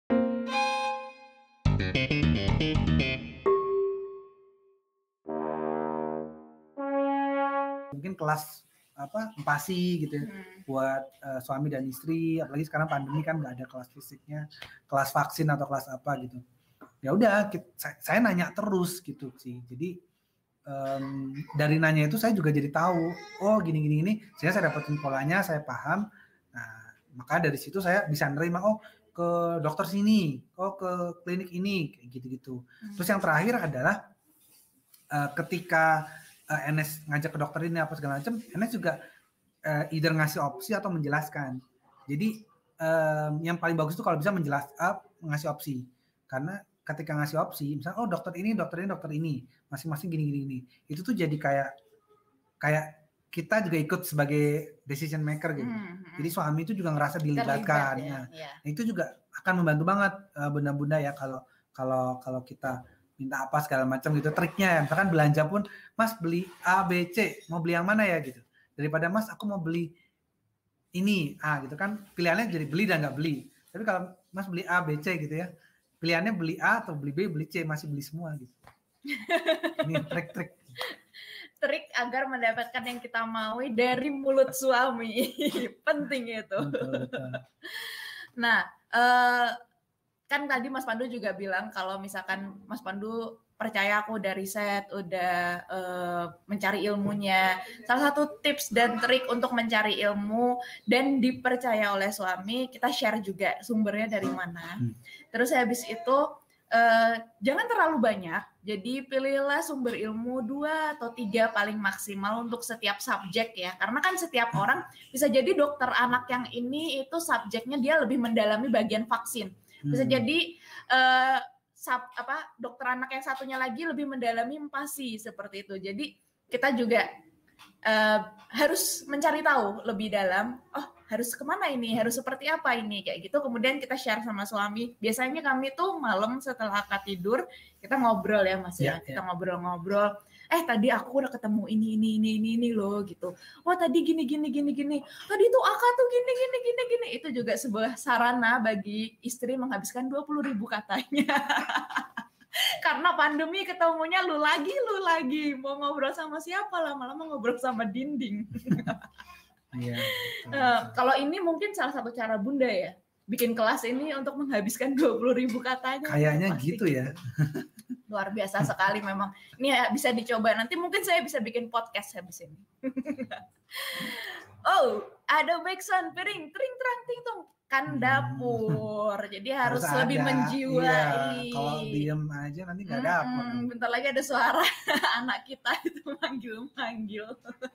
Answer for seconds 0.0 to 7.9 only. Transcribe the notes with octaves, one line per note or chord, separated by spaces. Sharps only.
A#3 C4
C5 G#5
G1
F#2
C3
D3
D#2
G2
D1
D#3
F#1
D#2
C3
G4
D#2
C#4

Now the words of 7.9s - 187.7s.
Mungkin kelas apa empasi gitu ya, hmm. buat uh, suami dan istri. Apalagi sekarang pandemi kan nggak ada kelas fisiknya kelas vaksin atau kelas apa gitu. Ya udah saya, saya nanya terus gitu sih. Jadi um, dari nanya itu saya juga jadi tahu oh gini gini ini saya saya dapetin polanya saya paham. Nah maka dari situ saya bisa nerima oh ke dokter sini oh ke klinik ini kayak gitu gitu hmm. terus yang terakhir adalah uh, ketika uh, eh, NS ngajak ke dokter ini apa segala macam NS juga uh, either ngasih opsi atau menjelaskan jadi um, yang paling bagus itu kalau bisa menjelas uh, ngasih opsi karena ketika ngasih opsi, misalnya oh dokter ini, dokter ini, dokter ini, masing-masing gini gini gini. Itu tuh jadi kayak kayak kita juga ikut sebagai decision maker gitu. Hmm, hmm. Jadi suami itu juga ngerasa dilibatkan. ya, nah, ya. itu juga akan membantu banget uh, bunda-bunda ya kalau kalau kalau kita minta apa segala macam gitu triknya ya misalkan belanja pun mas beli A B C mau beli yang mana ya gitu daripada mas aku mau beli ini A gitu kan pilihannya jadi beli dan nggak beli tapi kalau mas beli A B C gitu ya pilihannya beli A atau beli B, beli C, masih beli semua gitu. Ini trik-trik. Trik agar mendapatkan yang kita mau dari mulut suami. Penting itu. Betul, betul. Nah, uh, kan tadi Mas Pandu juga bilang kalau misalkan Mas Pandu percaya aku udah riset, udah uh, mencari ilmunya. Salah satu tips dan trik untuk mencari ilmu dan dipercaya oleh suami, kita share juga sumbernya dari mana. Hmm. Terus habis itu uh, jangan terlalu banyak. Jadi pilihlah sumber ilmu dua atau tiga paling maksimal untuk setiap subjek ya. Karena kan setiap orang bisa jadi dokter anak yang ini itu subjeknya dia lebih mendalami bagian vaksin. Bisa hmm. jadi uh, sub, apa dokter anak yang satunya lagi lebih mendalami empasi seperti itu. Jadi kita juga uh, harus mencari tahu lebih dalam. Oh harus ke mana ini? Harus seperti apa ini? Kayak gitu. Kemudian kita share sama suami. Biasanya kami tuh malam setelah akad tidur kita ngobrol ya mas ya. ya kita ya. ngobrol-ngobrol eh tadi aku udah ketemu ini ini ini ini ini loh gitu. Wah tadi gini gini gini gini. Tadi tuh akak tuh gini gini gini gini. Itu juga sebuah sarana bagi istri menghabiskan dua puluh ribu katanya. Karena pandemi ketemunya lu lagi lu lagi. Mau ngobrol sama siapa? Lama-lama ngobrol sama dinding. Iya. uh, kalau ini mungkin salah satu cara bunda ya bikin kelas ini untuk menghabiskan dua puluh ribu katanya. Kayaknya gitu ya. luar biasa sekali memang. Ini ya, bisa dicoba nanti mungkin saya bisa bikin podcast habis ini. oh, ada backsound piring, tring terang ting tong kan hmm. dapur. Jadi harus, harus lebih ada. menjiwai. Iya, kalau diem aja nanti nggak hmm, dapur. Bentar lagi ada suara anak kita itu manggil-manggil.